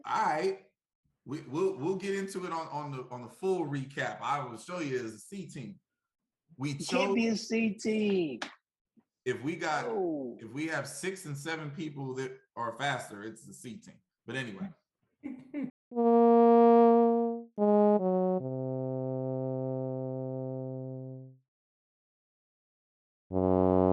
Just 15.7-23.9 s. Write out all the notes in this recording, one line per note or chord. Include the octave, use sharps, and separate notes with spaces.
A#3
G#3
F#3
C3
F#2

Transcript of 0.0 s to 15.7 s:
all right. We, we'll we'll get into it on, on the on the full recap. I will show you as a C team. We You can't be a chose C team. If we got No. if we have six and seven people that are faster, it's the C team. But anyway,